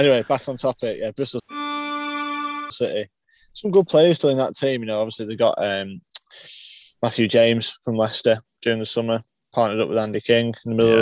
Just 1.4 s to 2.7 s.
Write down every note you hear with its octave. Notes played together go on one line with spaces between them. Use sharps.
D4 D6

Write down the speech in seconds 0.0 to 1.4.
anyway, back on topic. Yeah, Bristol